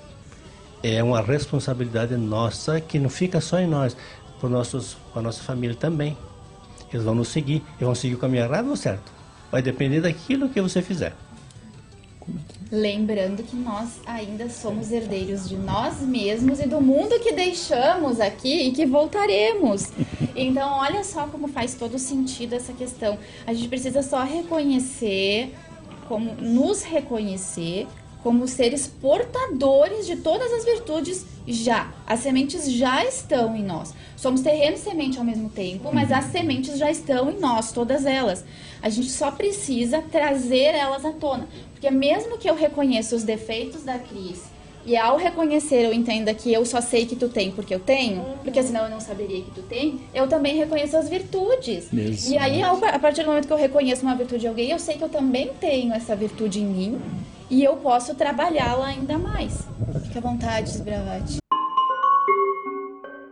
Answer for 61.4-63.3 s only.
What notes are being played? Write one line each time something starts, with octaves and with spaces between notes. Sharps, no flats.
D#4 C6
C6
C5
C#6
G4
C#4
C#5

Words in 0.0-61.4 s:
É uma responsabilidade nossa que não fica só em nós, para a nossa família também. Eles vão nos seguir, e vão seguir o caminho errado ou certo. Vai depender daquilo que você fizer. Lembrando que nós ainda somos herdeiros de nós mesmos e do mundo que deixamos aqui e que voltaremos. Então, olha só como faz todo sentido essa questão. A gente precisa só reconhecer, como nos reconhecer como seres portadores de todas as virtudes já. As sementes já estão em nós. Somos terreno e semente ao mesmo tempo, mas as sementes já estão em nós, todas elas. A gente só precisa trazer elas à tona. Porque mesmo que eu reconheça os defeitos da Cris e ao reconhecer eu entenda que eu só sei que tu tem porque eu tenho, porque senão eu não saberia que tu tem, eu também reconheço as virtudes. E aí, ao- a partir do momento que eu reconheço uma virtude de alguém, eu sei que eu também tenho essa virtude em mim e eu posso trabalhá-la ainda mais. Fique à vontade, Sbravati.